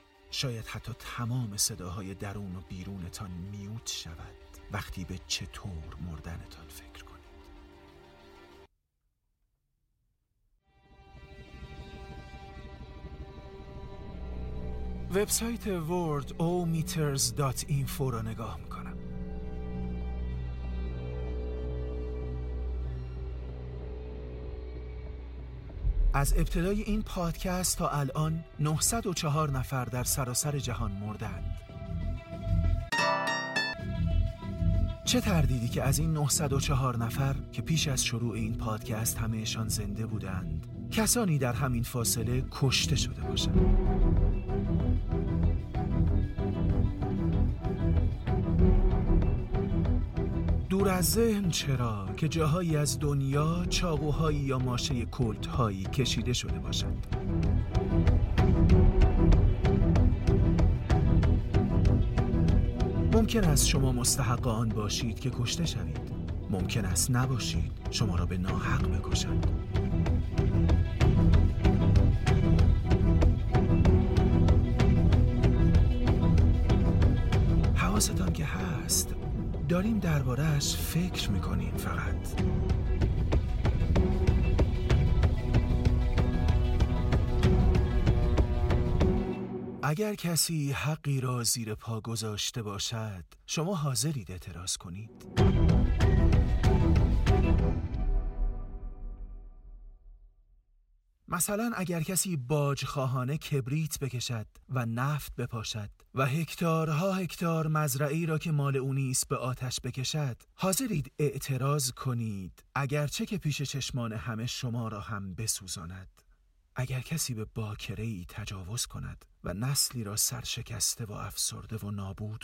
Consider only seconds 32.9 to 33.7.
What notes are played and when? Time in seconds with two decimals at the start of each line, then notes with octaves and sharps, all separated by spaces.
32.92 A#5
32.98 C3 E3 G3 A5
33.27 A#5
33.56 A5